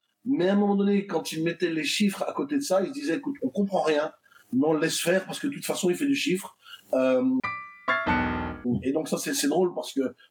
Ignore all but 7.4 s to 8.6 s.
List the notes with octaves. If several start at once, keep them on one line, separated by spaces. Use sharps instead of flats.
D6 B6 D7
E5 C#6 F6 G#6 A6 C7
E1 B1 B2 A5 F#6 C#7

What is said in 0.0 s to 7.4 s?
Mais à un moment donné, quand il mettait les chiffres à côté de ça, il se disait, écoute, on comprend rien, mais on le laisse faire parce que de toute façon, il fait du chiffre. Euh,